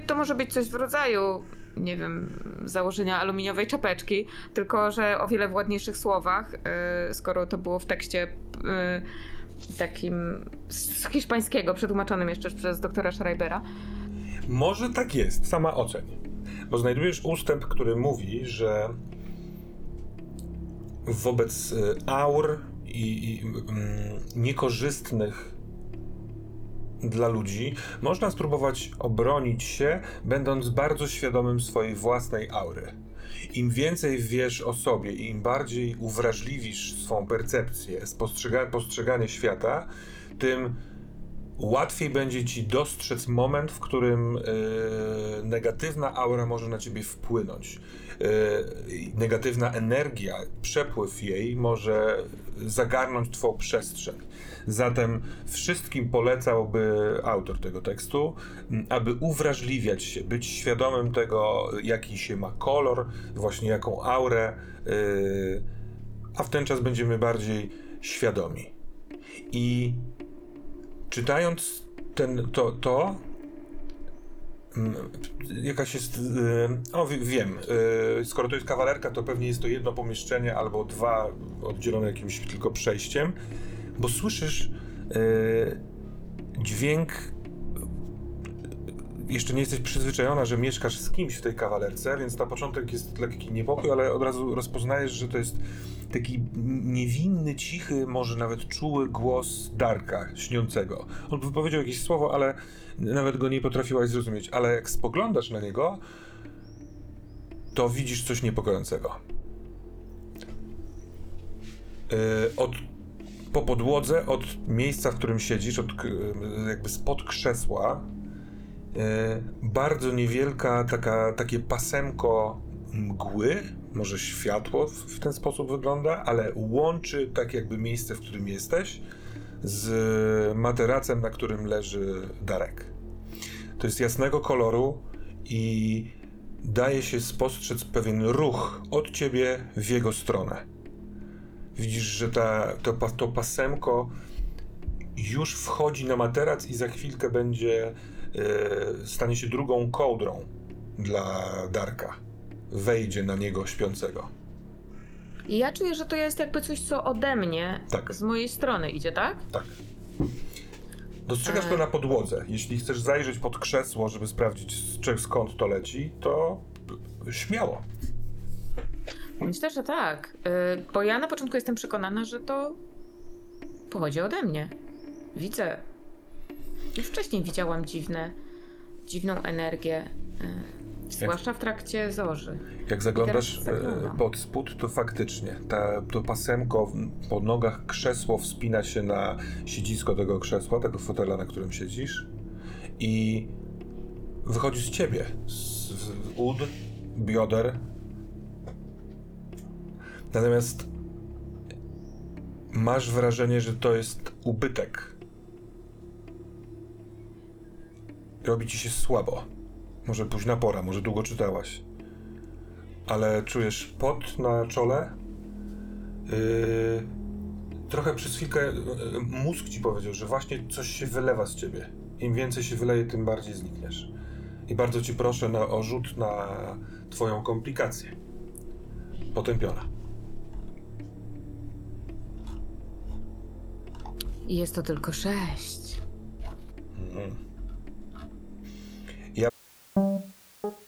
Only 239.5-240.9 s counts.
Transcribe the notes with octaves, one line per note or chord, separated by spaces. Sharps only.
G3
G#3